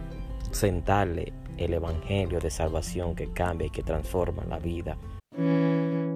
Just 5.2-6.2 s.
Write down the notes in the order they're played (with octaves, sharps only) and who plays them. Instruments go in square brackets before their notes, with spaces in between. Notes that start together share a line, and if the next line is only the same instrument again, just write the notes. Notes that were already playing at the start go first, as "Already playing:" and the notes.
[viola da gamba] E3 C#4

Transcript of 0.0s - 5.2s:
presentarle el evangelio de salvación que cambia y que transforma la vida.